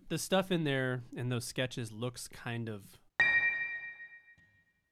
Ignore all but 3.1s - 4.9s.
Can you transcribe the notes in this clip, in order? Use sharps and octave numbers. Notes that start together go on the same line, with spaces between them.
A#6 D7